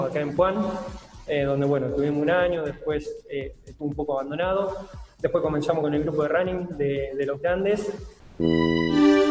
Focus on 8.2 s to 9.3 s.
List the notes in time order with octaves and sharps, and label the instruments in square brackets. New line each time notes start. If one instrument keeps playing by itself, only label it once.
[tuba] E2 [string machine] B5
[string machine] D4 G4 D5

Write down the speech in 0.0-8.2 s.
acá en Puan, eh, donde bueno, tuvimos un año, después eh, estuvo un poco abandonado, después comenzamos con el grupo de running de, los grandes